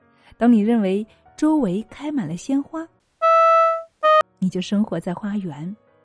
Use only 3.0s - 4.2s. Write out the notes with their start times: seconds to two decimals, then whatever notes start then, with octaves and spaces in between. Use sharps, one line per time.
3.22 E5
4.04 D#5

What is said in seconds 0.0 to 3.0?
当你认为周围开满了鲜花，